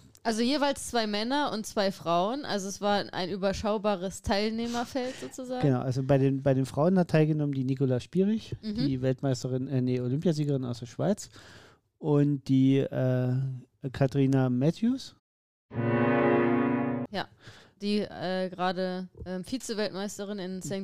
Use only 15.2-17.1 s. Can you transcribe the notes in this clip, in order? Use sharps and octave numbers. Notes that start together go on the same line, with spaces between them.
A#2 C#3 B3